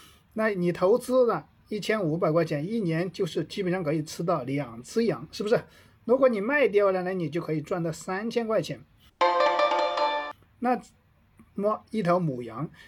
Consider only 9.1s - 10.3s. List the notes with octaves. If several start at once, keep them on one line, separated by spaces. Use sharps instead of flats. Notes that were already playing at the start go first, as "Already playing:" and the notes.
F3 C5
D5
F3
D5
F3
D5
D3 D5